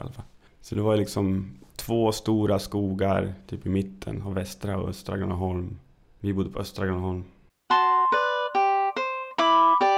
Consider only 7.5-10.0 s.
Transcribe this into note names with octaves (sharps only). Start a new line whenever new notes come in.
F#4 A5 C6
B4 D5
G4
C5
E4 B5 D6
G4 D5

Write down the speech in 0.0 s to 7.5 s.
alla fall. Så det var liksom två stora skogar typ i mitten av västra och östra Granaholm. Vi bodde på östra Granaholm.